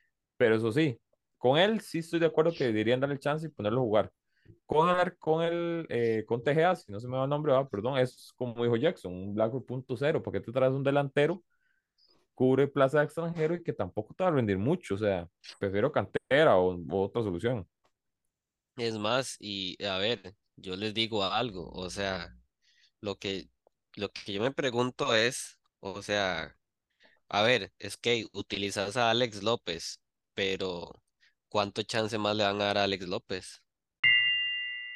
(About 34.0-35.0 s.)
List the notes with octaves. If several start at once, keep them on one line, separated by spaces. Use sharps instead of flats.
B6 C7 F7